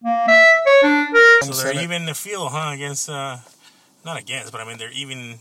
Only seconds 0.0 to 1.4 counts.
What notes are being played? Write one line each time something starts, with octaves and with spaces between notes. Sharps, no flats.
A#3
E5
C#5
D4
A#4